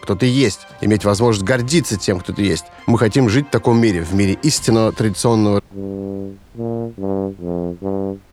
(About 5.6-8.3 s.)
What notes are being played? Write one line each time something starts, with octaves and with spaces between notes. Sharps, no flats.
G2
A#2
G2
F2
G2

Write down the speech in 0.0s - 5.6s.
кто ты есть, иметь возможность гордиться тем, кто ты есть. Мы хотим жить в таком мире, в мире истинного традиционного